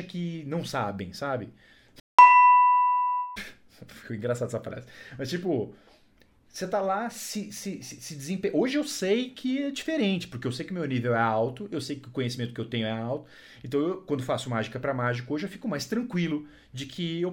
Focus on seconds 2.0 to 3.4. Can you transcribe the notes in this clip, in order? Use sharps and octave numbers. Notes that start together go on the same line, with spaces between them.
B5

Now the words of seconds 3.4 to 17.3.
Ficou engraçado essa frase. Mas, tipo, você tá lá se, se, se, se. Hoje eu sei que é diferente, porque eu sei que meu nível é alto, eu sei que o conhecimento que eu tenho é alto. Então, eu, quando faço mágica para mágico, hoje eu fico mais tranquilo de que eu